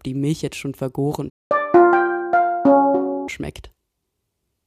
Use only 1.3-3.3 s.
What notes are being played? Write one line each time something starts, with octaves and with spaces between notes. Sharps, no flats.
D5
F4
G5
F5
C#4
F#4